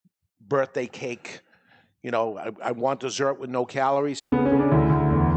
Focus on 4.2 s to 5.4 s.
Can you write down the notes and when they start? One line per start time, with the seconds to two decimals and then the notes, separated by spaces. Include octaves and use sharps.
4.32 C#3 B3
4.46 C#4
4.52 C#3
4.59 D4
4.71 D2 E4
4.90 D2
5.11 E2